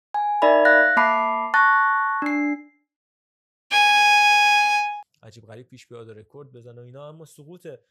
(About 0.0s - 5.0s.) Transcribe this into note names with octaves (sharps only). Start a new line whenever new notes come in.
G#5
D#4 A#4 D5 E5 B5
F5 F#6 A6 A#6
A#3 E5 A5 B5 D6 C7
A5 C#6 F#6 A6 A#6
D4 C7
G#5